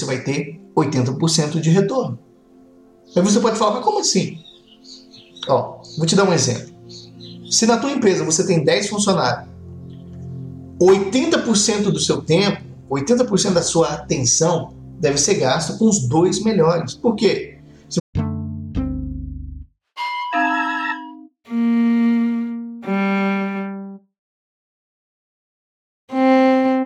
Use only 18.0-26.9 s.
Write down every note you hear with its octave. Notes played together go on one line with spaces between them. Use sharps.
F#2 D3 A3
G1 D2 B2 C4
B5 C6
C4 D#4 F5 A5 A#5 E6 G#6
A#3
G3
C4